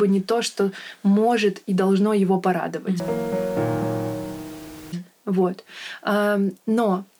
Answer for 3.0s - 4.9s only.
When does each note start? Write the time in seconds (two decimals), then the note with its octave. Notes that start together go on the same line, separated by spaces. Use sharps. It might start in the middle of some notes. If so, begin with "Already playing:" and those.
Already playing: E3 F#3
3.08 A#3
3.32 F#3
3.56 A#2 D#3
3.81 F#3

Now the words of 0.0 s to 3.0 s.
бы не то, что может и должно его порадовать.